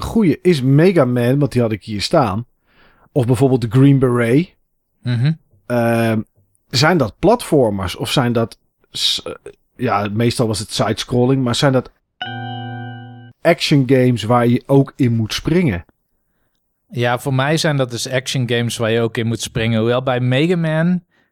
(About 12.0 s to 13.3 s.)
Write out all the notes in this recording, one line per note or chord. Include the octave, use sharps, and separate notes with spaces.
A#2 B3 F#5 G5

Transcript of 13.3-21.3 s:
action games waar je ook in moet springen? Ja, voor mij zijn dat dus action games waar je ook in moet springen. Hoewel bij Mega Man